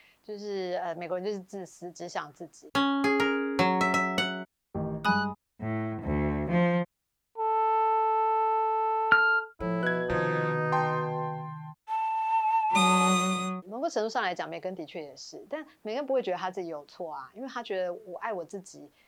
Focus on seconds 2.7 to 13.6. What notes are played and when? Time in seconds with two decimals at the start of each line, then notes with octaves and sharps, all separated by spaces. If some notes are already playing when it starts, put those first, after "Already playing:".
2.75 C#4
3.04 G#4
3.20 A#4
3.59 F#3
3.81 E5
3.94 E5
4.18 F#5
4.74 A1 D#3 G4
5.05 G2 G#3 G#5 B5 D#6 F#6
5.61 A2
6.02 D2
6.50 F3
7.38 A4
9.12 F6
9.60 A2 F3 E4
9.83 B2 F#6 G#6
10.10 C3 D#3 F3 D#4
10.72 G5 A5 C6
11.89 A5
12.72 F#3 D#6